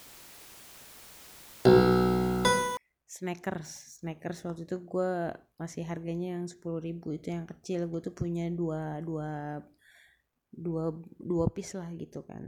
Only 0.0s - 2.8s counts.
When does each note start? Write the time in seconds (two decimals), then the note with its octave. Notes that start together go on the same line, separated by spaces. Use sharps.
1.65 B1
2.45 B4